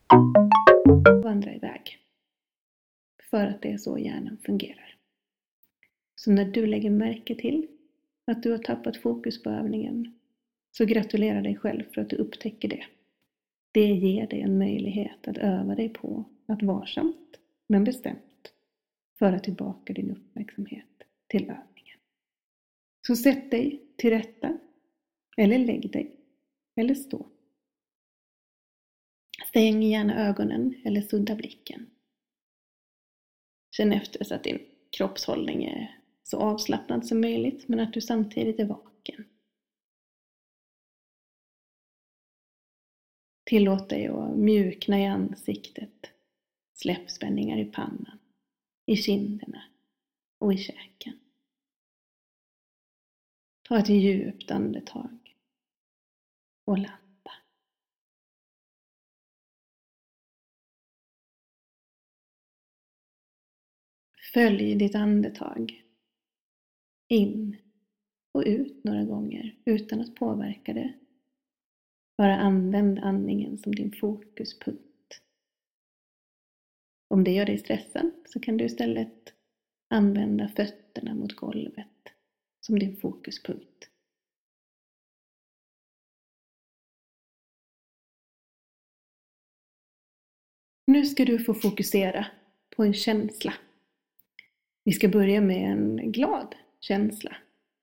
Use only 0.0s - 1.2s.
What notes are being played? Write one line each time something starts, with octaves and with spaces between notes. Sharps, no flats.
B2 B3 D#4 B5 C6
G#3
A5 C#6
F#4 G#4 C5 C#5 D#5
F#2 D3
G3 A#4